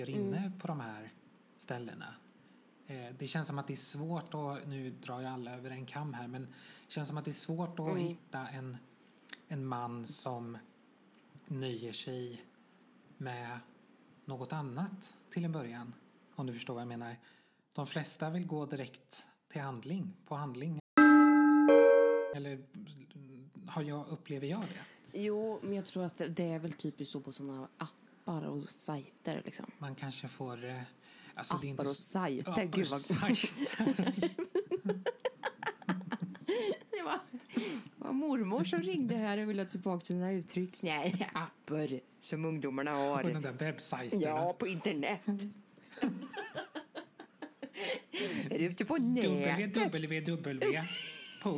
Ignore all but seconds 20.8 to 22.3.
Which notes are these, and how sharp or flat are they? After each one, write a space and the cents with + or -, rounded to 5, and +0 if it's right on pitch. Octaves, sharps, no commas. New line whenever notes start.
D4 +20 E6 -20
A#4 +0 C#5 -10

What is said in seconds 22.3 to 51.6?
eller har jag, upplever jag det? Jo, men jag tror att det är väl typiskt så på sådana appar och sajter liksom. Man kanske får... eh, Alltså det är Appar och sajter, Appar gud vad- sajter. Det var, mormor som ringde här och ville ha tillbaka sina uttryck. Nej, appar som ungdomarna På den har. där webbsajten. Ja, på internet. Är du ute på nätet?